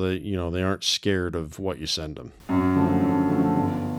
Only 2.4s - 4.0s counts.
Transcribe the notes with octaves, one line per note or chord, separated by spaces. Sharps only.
F#2
D3 F3 A3
F#2
D3 F3 A3
G1